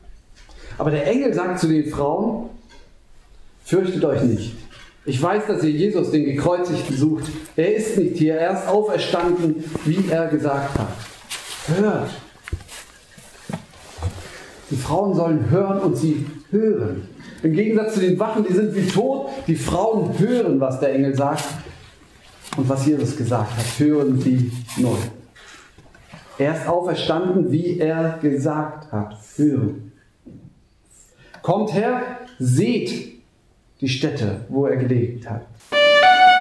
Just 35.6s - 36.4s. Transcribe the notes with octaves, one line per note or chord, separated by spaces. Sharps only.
D5
F#5